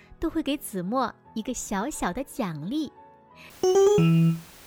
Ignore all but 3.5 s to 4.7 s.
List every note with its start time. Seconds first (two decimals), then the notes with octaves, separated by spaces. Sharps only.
3.63 F#4
3.75 G4
3.86 G#4
3.98 E3